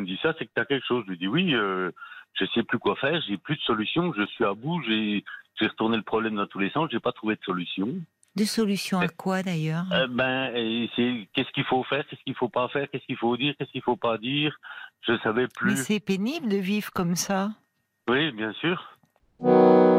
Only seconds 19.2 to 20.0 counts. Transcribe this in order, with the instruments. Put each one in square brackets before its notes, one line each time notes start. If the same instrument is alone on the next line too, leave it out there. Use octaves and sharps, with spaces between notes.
[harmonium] D#3 F#3 B3